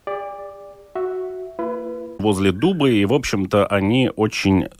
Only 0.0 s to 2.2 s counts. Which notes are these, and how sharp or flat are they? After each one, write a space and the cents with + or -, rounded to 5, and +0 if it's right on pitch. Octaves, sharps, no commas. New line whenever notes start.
G4 +45 D5 +0
F#4 +0 E5 +0
A#3 -30 E4 +45 B4 +0